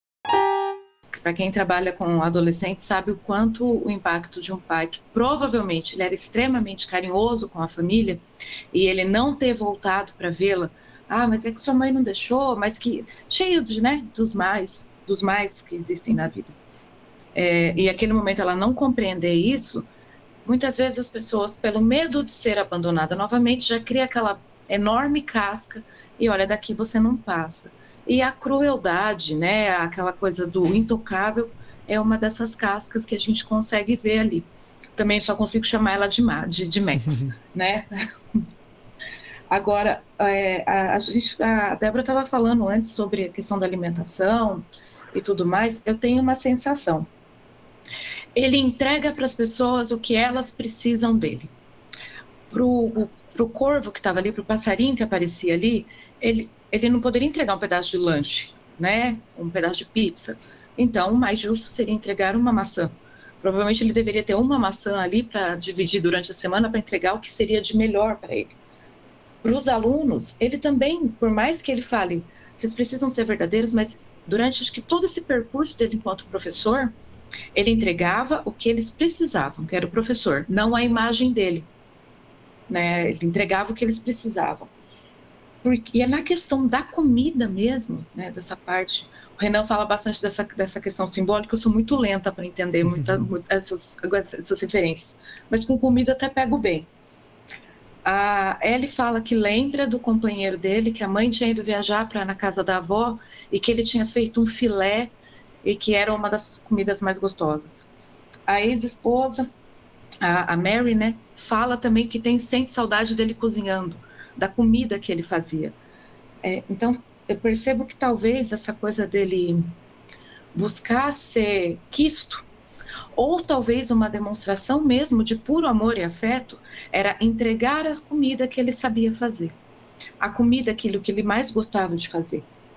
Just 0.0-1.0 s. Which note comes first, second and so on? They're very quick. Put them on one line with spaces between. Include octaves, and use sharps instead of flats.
G#5 A#5 G4